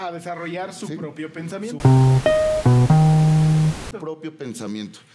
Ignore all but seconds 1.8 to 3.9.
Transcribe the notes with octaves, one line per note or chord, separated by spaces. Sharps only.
C3
D#5
B2
D#3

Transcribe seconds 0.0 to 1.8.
A desarrollar su Sí. propio pensamiento.